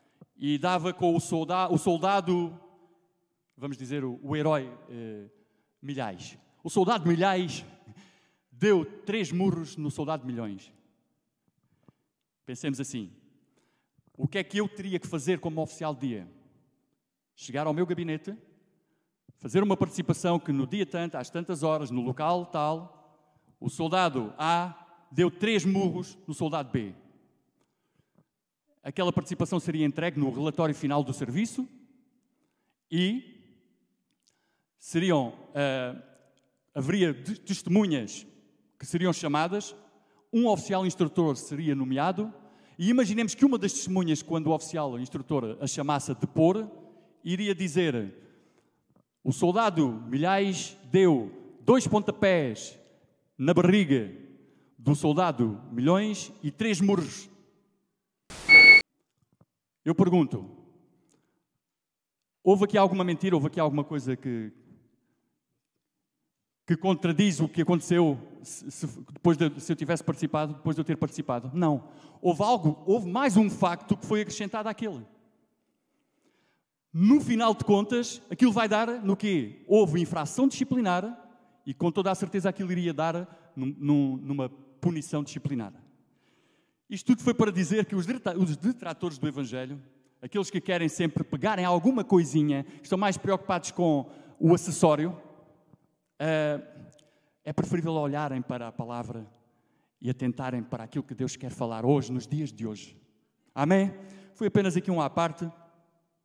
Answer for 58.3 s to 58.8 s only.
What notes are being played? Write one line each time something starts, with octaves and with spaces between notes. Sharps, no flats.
C#7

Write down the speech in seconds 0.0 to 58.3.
e dava com o soldado, o soldado vamos dizer, o, o herói eh, Milhais. O soldado Milhais deu três murros no soldado Milhões. Pensemos assim: o que é que eu teria que fazer como oficial de dia? Chegar ao meu gabinete fazer uma participação que no dia tanto, às tantas horas, no local tal, o soldado A deu três murros no soldado B. Aquela participação seria entregue no relatório final do serviço e seriam, uh, haveria testemunhas que seriam chamadas, um oficial instrutor seria nomeado e imaginemos que uma das testemunhas, quando o oficial instrutor a chamasse a depor, iria dizer o soldado Milhais deu dois pontapés na barriga do soldado Milhões e três murros.